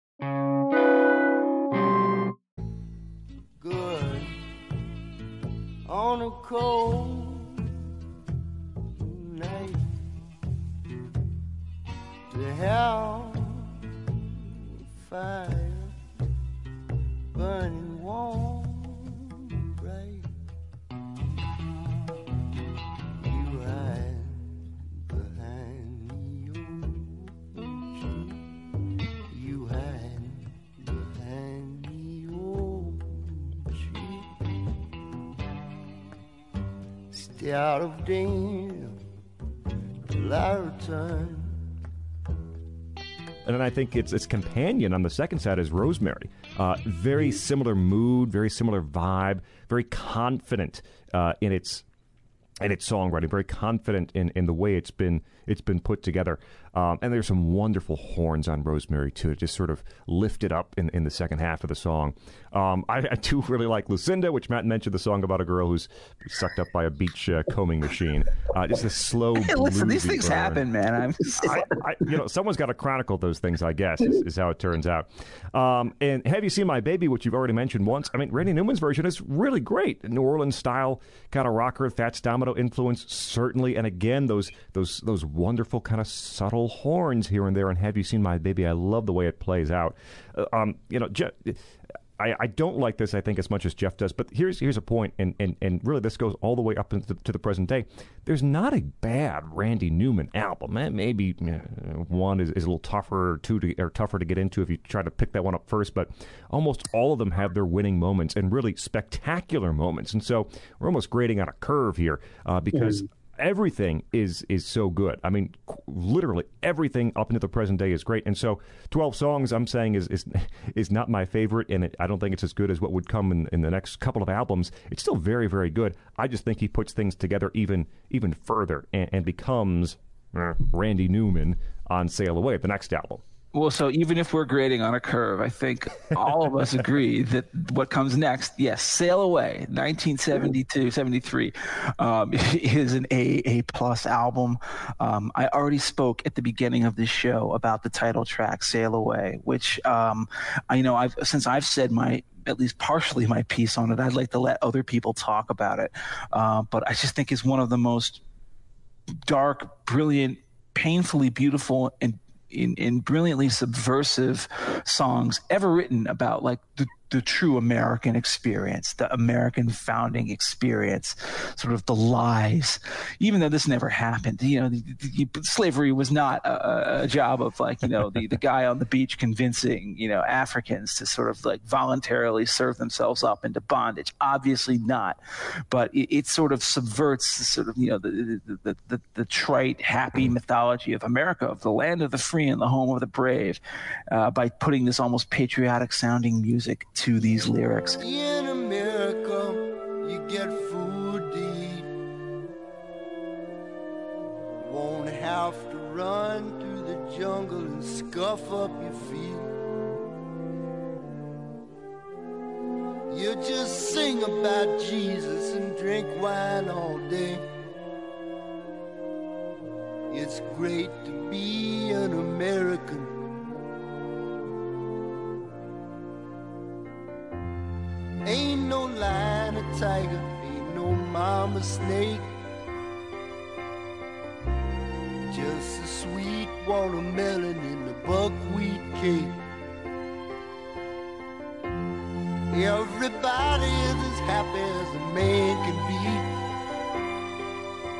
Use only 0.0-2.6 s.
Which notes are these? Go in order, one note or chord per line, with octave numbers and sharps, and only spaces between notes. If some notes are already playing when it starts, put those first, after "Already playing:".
C#3 C#4
D#4 F4 B4
B2 F#3 G3 G4 C6